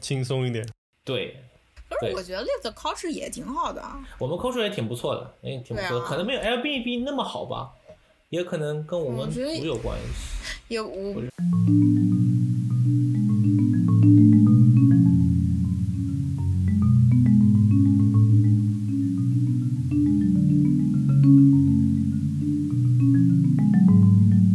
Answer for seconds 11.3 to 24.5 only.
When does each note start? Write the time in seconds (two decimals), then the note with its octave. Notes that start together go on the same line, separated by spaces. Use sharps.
11.39 F3
11.53 A2
11.67 D4
11.82 B3
11.97 F#3
12.12 B2
12.26 D4
12.41 B3
12.56 G#3
12.71 B2
12.85 D4
13.00 B3
13.15 G#3
13.30 A2
13.44 D4
13.59 B3
13.74 F3
13.88 A2
14.03 D4
14.18 A3
14.33 G#3
14.47 B2
14.62 B2
14.77 C#4
14.91 F3
15.06 F2
15.20 F2
15.35 G#3
15.50 F#3
15.65 G#2
15.80 G#2
15.94 C#4
16.09 C#3
16.23 F#2
16.39 F#2
16.53 F#3
16.68 G#3
16.82 B2
16.97 B2
17.12 B3
17.26 G#3
17.41 G#2
17.56 G#2
17.71 C#4
17.86 G#3
18.00 A2
18.15 A2
18.29 D4
18.44 G#3
18.59 A2
18.74 A2
18.89 C#4
19.03 F#3
19.18 B2
19.32 D4
19.47 B3
19.62 C#3
19.77 F2
19.91 D4
20.06 G#3
20.21 F#3
20.36 D3
20.50 D4
20.65 B3
20.79 G#3
20.94 C#3
21.09 C#3
21.24 C#4
21.38 C#3
21.53 F#2
21.67 A3
21.82 F3
21.97 G#3
22.12 D3
22.26 D3
22.41 D4
22.56 F#3
22.71 B2
22.85 B2
23.00 C#4
23.15 F3
23.29 D3
23.44 B3
23.59 G#3
23.74 F#3
23.88 G#2
24.03 G#2
24.18 A3
24.32 F#3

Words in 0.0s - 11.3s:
轻松一点。对 可是我觉得 live 的 culture 也挺好的啊。我们 culture 也挺不错的，也挺不错的，啊可能没有 Airbnb 那么好吧，也可能跟我们组有关系。也我